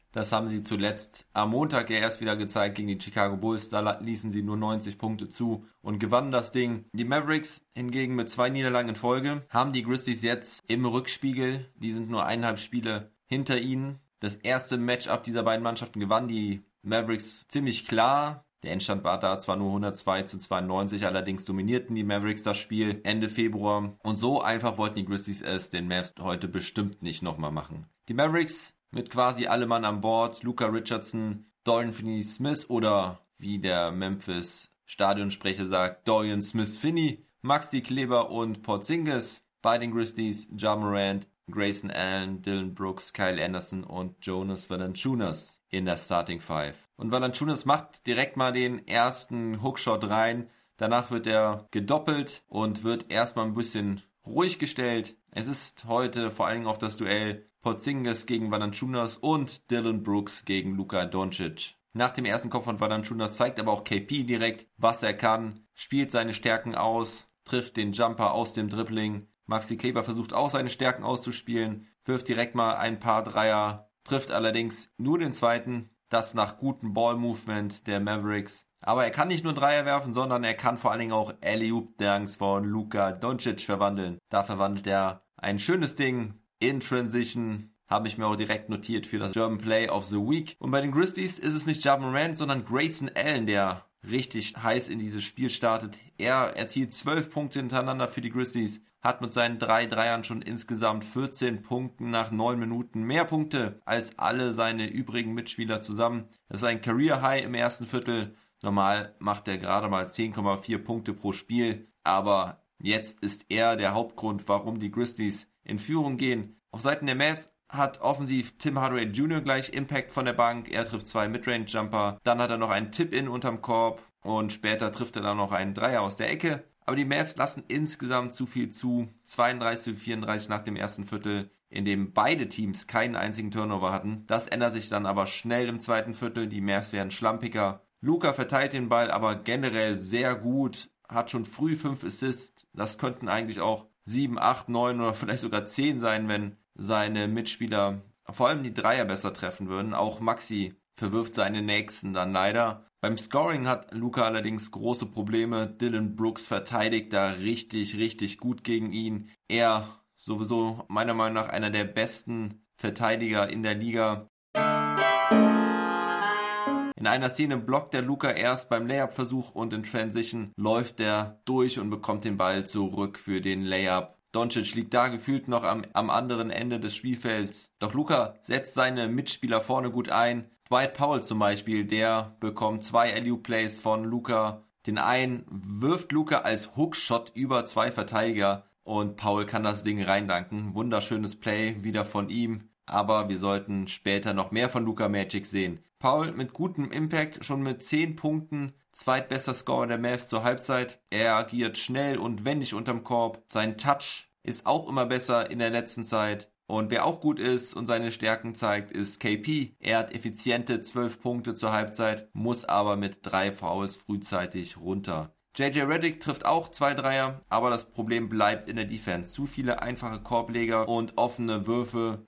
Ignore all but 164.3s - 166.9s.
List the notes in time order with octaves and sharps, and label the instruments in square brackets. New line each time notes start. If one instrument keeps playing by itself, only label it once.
[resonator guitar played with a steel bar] D3 A3 D#5
[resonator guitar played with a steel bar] G4 C#5 E5 [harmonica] G5 B5 E6
[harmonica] F3 G#4 [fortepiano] A3 C#4 [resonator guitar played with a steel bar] A#4 D#5
[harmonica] G#3 G#4 C6
[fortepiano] C#4